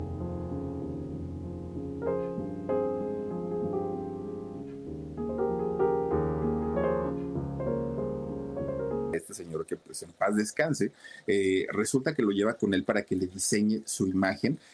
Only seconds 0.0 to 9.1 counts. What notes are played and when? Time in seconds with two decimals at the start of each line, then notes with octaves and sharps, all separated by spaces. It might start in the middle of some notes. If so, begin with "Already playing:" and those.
Already playing: F1 D#2 G#4
0.20 F3
0.51 C#3
0.81 D#2
1.13 F1
1.44 F3
1.76 C#3
2.02 A#4
2.06 F3 G#4 C5
2.37 G2
2.69 C4 G#4 C5
3.00 G#3
3.30 F3 G#4
3.51 G#4
3.62 G2
3.73 G4
3.93 C4
4.24 G#3
4.55 C#3
4.86 D#2
5.17 A#3 G#4
5.29 C5
5.38 G4 A#4
5.48 F3
5.59 G#4
5.79 C#3 G4 A#4
6.11 D#2 G#4
6.42 A#3 G#4
6.62 G#4
6.74 F3 C#5
6.83 G#4 C5
7.05 C#3
7.35 C#2
7.60 C5
7.66 A#3 A#4 C#5
7.97 G3 G#4 C5
8.29 C#3
8.57 C#2 C#5
8.68 C5
8.79 A#4
8.91 A#3 G#4